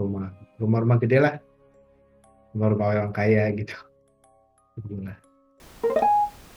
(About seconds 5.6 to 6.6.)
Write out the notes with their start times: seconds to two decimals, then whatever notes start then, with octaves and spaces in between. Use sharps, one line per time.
5.83 A#4
5.90 C5
5.96 D#5
6.02 G#5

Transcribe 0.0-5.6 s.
rumah. Rumah-rumah gede lah. Rumah-rumah orang kaya gitu. Begitulah.